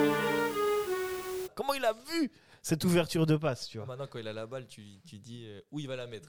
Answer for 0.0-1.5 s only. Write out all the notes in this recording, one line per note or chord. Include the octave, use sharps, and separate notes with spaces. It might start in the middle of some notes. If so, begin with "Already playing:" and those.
Already playing: D3 G#3 D4
A#4
G#4
F#4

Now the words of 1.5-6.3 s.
Comment il a vu cette ouverture de passe, tu vois? Maintenant, quand il a la balle, tu, tu dis euh, où il va la mettre?